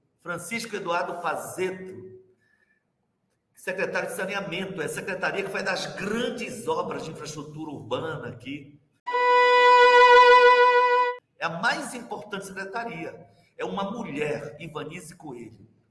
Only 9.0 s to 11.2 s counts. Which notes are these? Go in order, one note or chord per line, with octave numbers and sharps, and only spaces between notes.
B4 B5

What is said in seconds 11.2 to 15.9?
É a mais importante secretaria. É uma mulher, Ivanise Coelho,